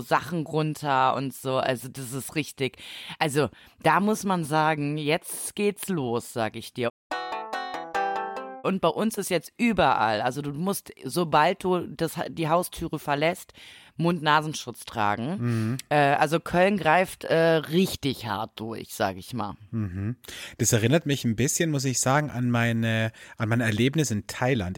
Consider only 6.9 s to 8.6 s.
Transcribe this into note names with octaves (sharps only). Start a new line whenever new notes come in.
E3 F#4
A3
C4 F#4
E3
E3 G3 G4
A3
C4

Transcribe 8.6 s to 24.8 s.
Und bei uns ist jetzt überall. Also du musst, sobald du das, die Haustüre verlässt, Mund-Nasenschutz tragen. Äh, also Köln greift äh, richtig hart durch, sag ich mal. Das erinnert mich ein bisschen, muss ich sagen, an meine, an mein Erlebnis in Thailand.